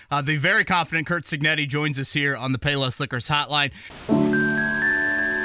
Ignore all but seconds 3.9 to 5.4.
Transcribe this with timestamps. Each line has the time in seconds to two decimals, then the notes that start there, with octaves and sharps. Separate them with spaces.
4.09 D3 F#3 A3
4.33 G6
4.58 G#6
4.82 A6
5.19 G#6